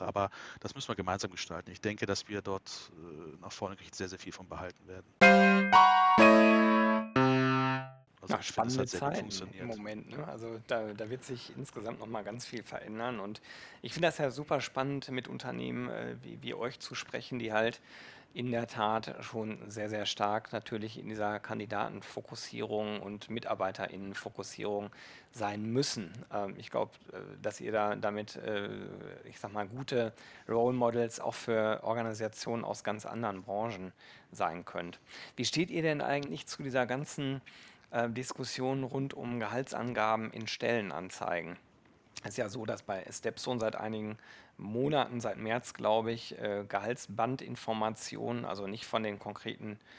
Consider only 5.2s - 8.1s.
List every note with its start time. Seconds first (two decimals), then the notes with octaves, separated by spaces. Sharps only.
5.21 G3 C5 F5 G6 C7 D#7
5.73 F#5 A#5 B5 C#6
6.18 A3 E4 C#5 D#5 D#7
7.16 C3